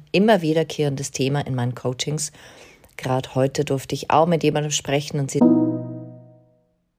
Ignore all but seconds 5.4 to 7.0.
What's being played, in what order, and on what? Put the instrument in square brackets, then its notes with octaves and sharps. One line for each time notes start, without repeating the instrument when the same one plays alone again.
[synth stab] B2 F3 B3 D#4 E4